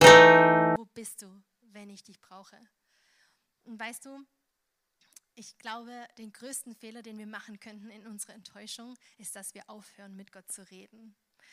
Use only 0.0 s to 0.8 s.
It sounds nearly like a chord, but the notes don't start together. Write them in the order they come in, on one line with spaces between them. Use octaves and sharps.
E3 D#4 A3